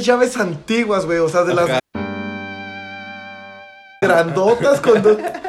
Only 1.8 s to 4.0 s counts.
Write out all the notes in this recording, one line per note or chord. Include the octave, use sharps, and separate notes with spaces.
G2 G#3 A#3 G5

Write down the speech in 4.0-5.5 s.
grandotas con dos.